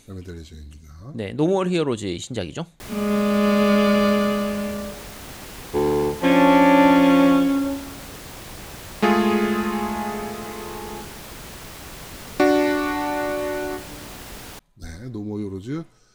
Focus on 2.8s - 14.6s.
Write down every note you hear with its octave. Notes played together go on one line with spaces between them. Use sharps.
G#3 D5
D2
F3 C#4 D4
G#3 A3 F4 G#4
D4 F#4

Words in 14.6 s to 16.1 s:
네. No More Heroes